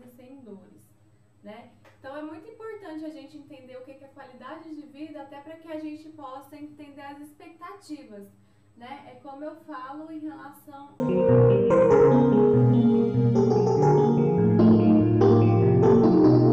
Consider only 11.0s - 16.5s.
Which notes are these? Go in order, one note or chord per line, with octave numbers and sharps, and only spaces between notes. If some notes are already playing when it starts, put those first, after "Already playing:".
Already playing: D#3 B3 A#4 C5
F#3
B2
G3
E3 A#4 C5
C#3 G#4 A#4
B3
G#3
B2
A#3
G3
B2
A#3 G4 A4
F#4 G#4
F#3
G4 A4
D3
G#4 A#4
A#3
F3
A2
A3 D#4 F4
F#3
A2
A#3 F4 G4
F3
C3
A#3 G4 A4
F#3 D#4 F4
B2 D#4 F4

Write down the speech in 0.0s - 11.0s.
e sem dores. Né? Então é muito importante a gente entender o que é qualidade de vida, até para que a gente possa entender as expectativas. Né? É como eu falo em relação